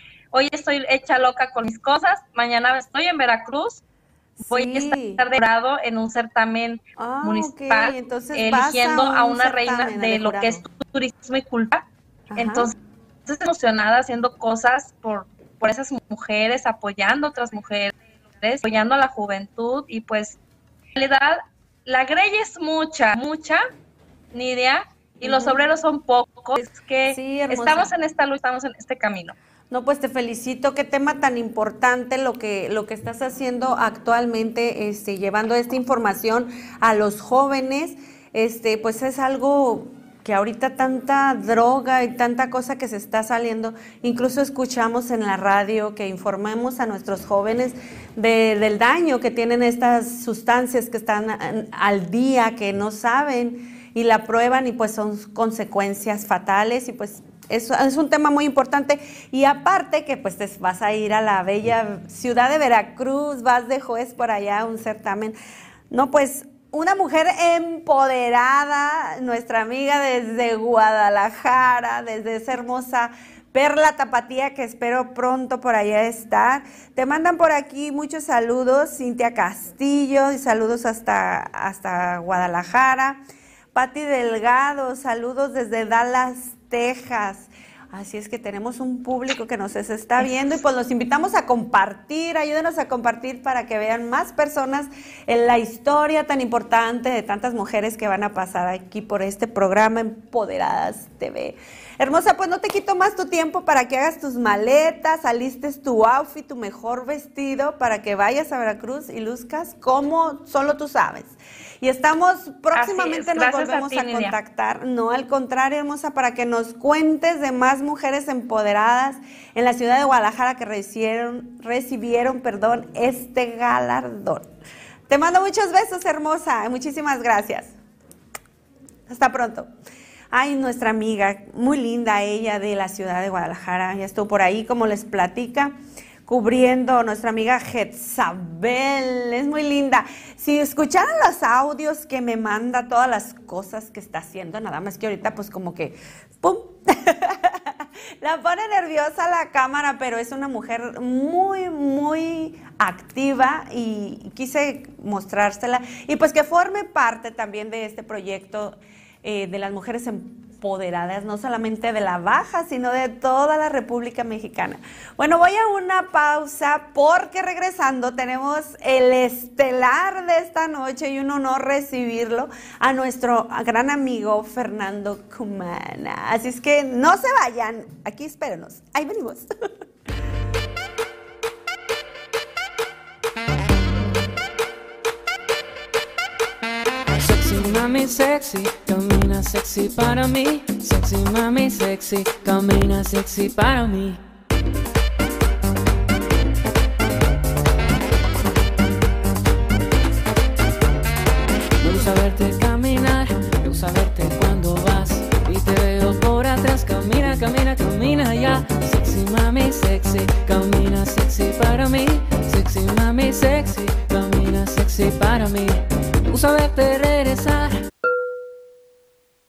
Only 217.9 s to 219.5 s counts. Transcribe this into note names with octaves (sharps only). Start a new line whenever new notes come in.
B4